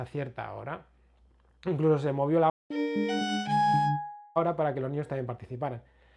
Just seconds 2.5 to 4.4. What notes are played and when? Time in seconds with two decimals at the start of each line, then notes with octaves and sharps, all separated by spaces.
2.70 D4 A#4
2.96 G#3
3.09 F#5
3.21 G#3
3.47 D3 G#5
3.74 D3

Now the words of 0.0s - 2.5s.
a cierta hora. Incluso se movió la